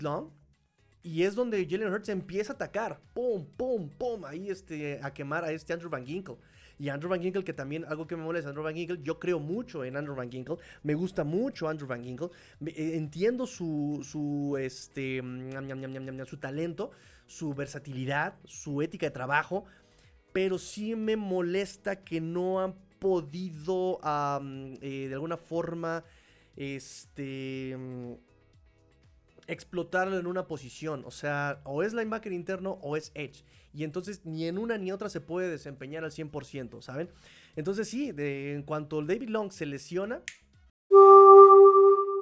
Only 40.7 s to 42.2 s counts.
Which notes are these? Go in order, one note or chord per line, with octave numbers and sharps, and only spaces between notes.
G4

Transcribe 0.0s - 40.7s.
Long, y es donde Jalen Hurts empieza a atacar. Pum, pum, pum. Ahí este, a quemar a este Andrew Van Ginkle. Y Andrew Van Ginkle, que también algo que me molesta, Andrew Van Ginkle, yo creo mucho en Andrew Van Ginkle. Me gusta mucho Andrew Van Ginkle. Eh, entiendo su, su, este, su talento, su versatilidad, su ética de trabajo. Pero sí me molesta que no han podido eh, de alguna forma este explotarlo en una posición. O sea, o es linebacker interno o es edge. Y entonces ni en una ni otra se puede desempeñar al 100%, ¿saben? Entonces sí, de, en cuanto David Long se lesiona,